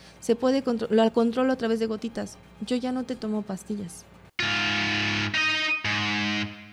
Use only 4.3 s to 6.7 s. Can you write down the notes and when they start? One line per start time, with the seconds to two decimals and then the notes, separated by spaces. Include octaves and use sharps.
4.40 G#2 F4
5.34 D#4 D#5
5.85 G#2